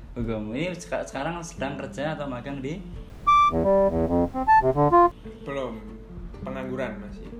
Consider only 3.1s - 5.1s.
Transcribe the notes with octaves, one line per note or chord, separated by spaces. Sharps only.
D6
E2
G3
E2
F2
C4
A5
C3
D3
F4